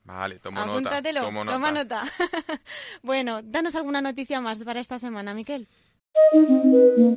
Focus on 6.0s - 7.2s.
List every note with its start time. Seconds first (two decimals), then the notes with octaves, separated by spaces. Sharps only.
6.16 D#5
6.33 D#4
6.48 C4
6.72 B4
6.96 A#3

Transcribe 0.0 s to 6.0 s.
Vale, tomo Apúntatelo, nota. Tomo nota. toma nota. bueno, danos alguna noticia más para esta semana, Miquel.